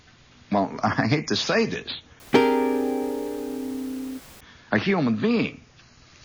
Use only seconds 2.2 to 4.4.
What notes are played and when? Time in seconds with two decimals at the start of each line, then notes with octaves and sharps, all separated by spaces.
2.34 C4 D4 G4 G#4 A#4